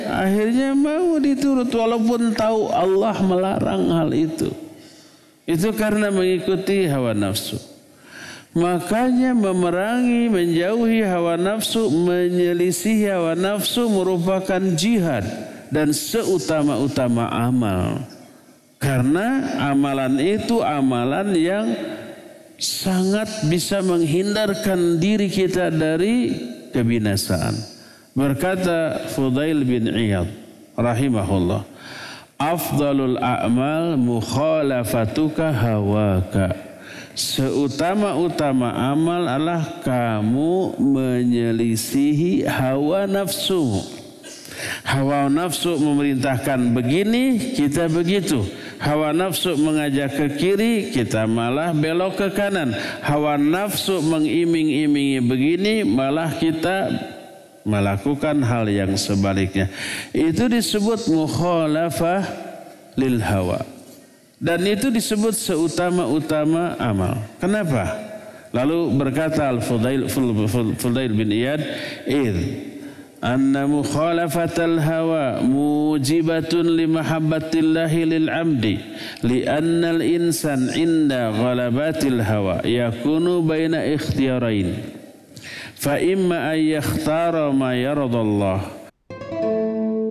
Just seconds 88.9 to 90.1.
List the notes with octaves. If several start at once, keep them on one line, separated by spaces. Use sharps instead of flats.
C5
C#5
E4
A3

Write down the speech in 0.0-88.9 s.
Akhirnya mau diturut walaupun tahu Allah melarang hal itu. Itu karena mengikuti hawa nafsu. Makanya memerangi, menjauhi hawa nafsu, menyelisih hawa nafsu merupakan jihad dan seutama-utama amal. Karena amalan itu amalan yang sangat bisa menghindarkan diri kita dari kebinasaan. Berkata Fudail bin Iyad rahimahullah, "Afdalul a'mal mukhalafatuka hawaka." Seutama-utama amal adalah kamu menyelisihi hawa nafsu. Hawa nafsu memerintahkan begini, kita begitu. Hawa nafsu mengajak ke kiri, kita malah belok ke kanan. Hawa nafsu mengiming-imingi begini, malah kita melakukan hal yang sebaliknya. Itu disebut mukhalafah lil hawa. Dan itu disebut seutama-utama amal. Kenapa? Lalu berkata Al-Fudail Fudail bin Iyad, "Id أن مخالفة الهوى موجبة لمحبة الله للعبد لأن الإنسان عند غلبات الهوى يكون بين اختيارين. فإما أن يختار ما يرضى الله